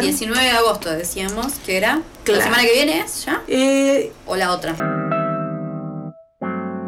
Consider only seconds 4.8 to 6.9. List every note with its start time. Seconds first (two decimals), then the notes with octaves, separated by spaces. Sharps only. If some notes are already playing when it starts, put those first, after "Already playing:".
Already playing: E2 D#3 G3 C4 E5
5.11 E5
6.41 G2 F#3 A3 C4